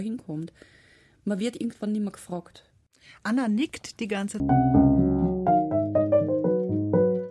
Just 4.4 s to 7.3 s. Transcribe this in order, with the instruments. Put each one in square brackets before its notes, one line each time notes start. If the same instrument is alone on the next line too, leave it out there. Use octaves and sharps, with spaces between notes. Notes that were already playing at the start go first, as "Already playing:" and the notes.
Already playing: [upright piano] C#2
C3 F#5
C#2
F#3
F#3
D#3 F5
G#2 E5
G#2 D#5
D5
D#3
C5
F#3 B4
G#2
F#3 B4